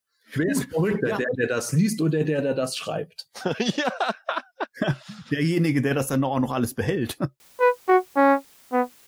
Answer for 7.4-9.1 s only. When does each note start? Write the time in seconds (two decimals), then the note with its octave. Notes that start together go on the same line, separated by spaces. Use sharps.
7.61 B4
7.88 F#4
8.17 C#4
8.73 B3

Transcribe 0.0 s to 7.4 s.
Wer ist verrückter, ja. der, der das liest oder der, der das schreibt? ja. Derjenige, der das dann auch noch alles behält.